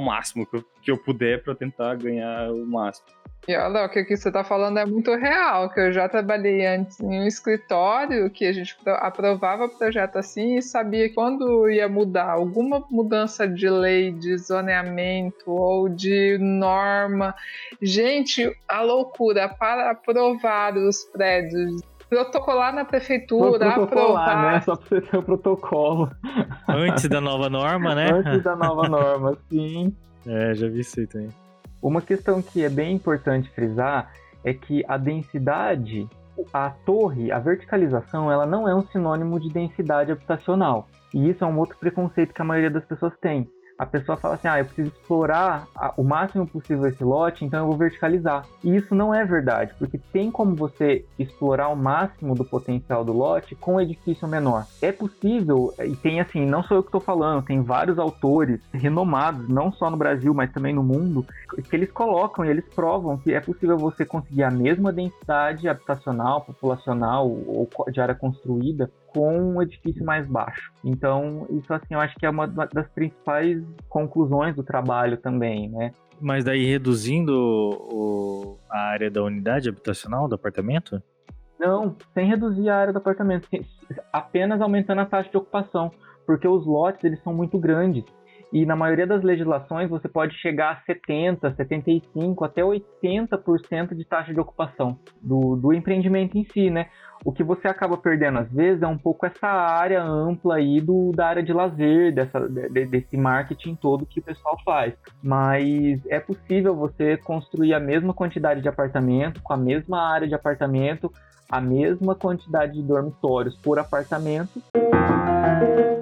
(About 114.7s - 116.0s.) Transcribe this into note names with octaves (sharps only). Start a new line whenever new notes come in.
A#3
F2
F2
F4
E3
A#3
A#3